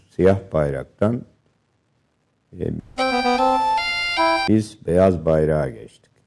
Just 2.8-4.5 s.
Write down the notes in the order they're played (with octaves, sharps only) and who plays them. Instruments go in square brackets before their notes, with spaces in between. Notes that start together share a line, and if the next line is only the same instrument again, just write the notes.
[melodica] C4 [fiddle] G5
[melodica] B3
B3
[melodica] C4 [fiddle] A5
[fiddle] F5
[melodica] E4 [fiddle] G5